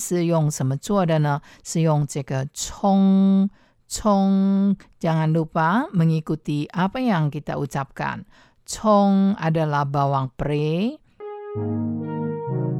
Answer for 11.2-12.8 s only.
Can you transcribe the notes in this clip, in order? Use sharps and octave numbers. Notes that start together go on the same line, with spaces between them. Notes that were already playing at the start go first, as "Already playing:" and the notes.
Already playing: G#4
G#2 D#3 A#3
A#4
C3 D#3 F#3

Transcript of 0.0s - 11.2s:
是用什么做的呢？是用这个葱。葱, jangan lupa mengikuti apa yang kita ucapkan. Cong adalah bawang pre,